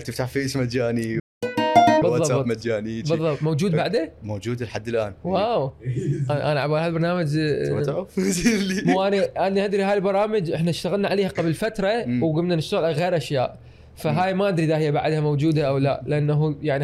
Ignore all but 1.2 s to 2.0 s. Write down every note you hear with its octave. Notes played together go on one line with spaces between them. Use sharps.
B4
D#4
F5
D#4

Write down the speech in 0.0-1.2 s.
تفتح فيس مجاني.